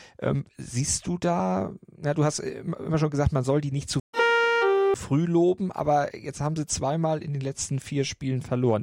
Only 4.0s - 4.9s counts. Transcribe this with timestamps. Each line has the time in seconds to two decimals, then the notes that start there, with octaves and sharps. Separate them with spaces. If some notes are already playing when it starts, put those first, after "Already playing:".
4.15 A#4
4.62 G4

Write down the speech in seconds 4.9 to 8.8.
früh loben, aber jetzt haben sie zweimal in den letzten vier Spielen verloren.